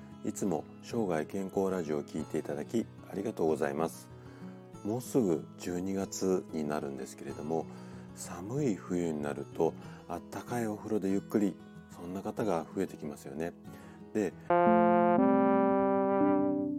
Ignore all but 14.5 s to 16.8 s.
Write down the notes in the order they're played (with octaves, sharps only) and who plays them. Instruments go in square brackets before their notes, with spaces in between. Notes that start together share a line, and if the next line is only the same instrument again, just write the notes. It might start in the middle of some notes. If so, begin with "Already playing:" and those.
Already playing: [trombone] F3
[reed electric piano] A3
[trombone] G3 [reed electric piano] C4
[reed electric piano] D4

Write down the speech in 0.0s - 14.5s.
いつも生涯健康ラジオを聞いていただきありがとうございます。もうすぐ12月になるんですけれども 寒い冬になるとあったかいお風呂でゆっくりそんな方が増えてきますよね。で